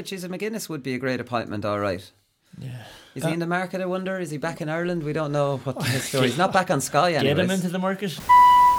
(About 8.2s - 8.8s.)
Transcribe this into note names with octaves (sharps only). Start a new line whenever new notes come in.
B5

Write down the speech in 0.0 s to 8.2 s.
Jeez, McGuinness would be a great appointment, all right. Yeah. Is he in the market? I wonder. Is he back in Ireland? We don't know what his story. He's not back on Sky. Get him into the market.